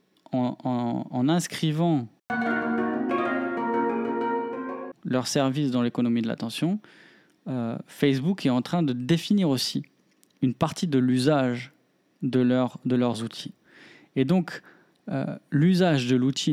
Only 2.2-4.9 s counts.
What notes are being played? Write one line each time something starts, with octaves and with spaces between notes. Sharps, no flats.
A#3 F#5
F#5
D#4 F#4 F5
A#3
D#4 F#4
C4
F4 C#5
D#5
C4 F5
F4
A#3 A#4
C#4 F4 A#4
A#3 G#4
C#4 F4 A#4
C4 A#4
F#4
C4 C5
F#4 C#5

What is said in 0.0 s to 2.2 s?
en, en- en inscrivant